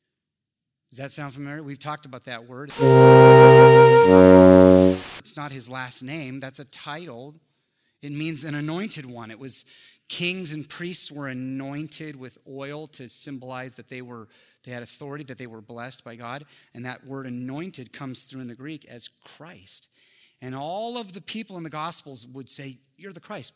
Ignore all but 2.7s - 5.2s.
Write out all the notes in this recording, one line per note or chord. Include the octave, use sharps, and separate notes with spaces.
C3 A#4
F#2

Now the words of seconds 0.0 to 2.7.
Does that sound familiar? We've talked about that word.